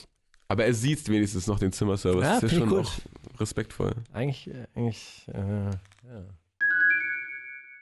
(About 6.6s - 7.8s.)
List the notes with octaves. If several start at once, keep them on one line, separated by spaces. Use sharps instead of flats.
G#6
F#6
G#6
D7
C#7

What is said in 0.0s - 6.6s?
Aber er sieht wenigstens noch den Zimmerservice. Ja, das ist ja schon gut. auch respektvoll. Eigentlich, äh, eigentlich, äh, ja.